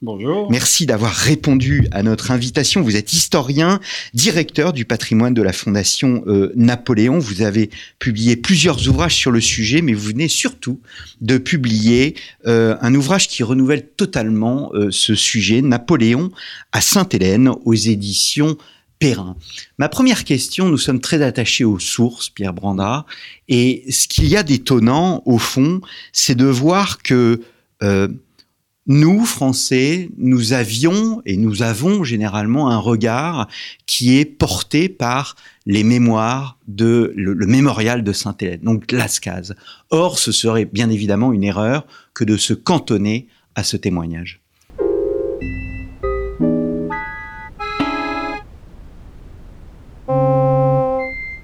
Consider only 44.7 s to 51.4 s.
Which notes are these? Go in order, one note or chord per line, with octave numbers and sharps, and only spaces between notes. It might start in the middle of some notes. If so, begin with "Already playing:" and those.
E4 F4 G4 G#4 A#4 C5
G#1 F#2 C4 B6 E7
A1 G4 C5 D#6 B6
E3 B3 D#4 E4 G#4 D5
A5 D#6 F#6 G#6 B6
G#4 G#5 E6
C#4 D4 E4
C#3 C4
C7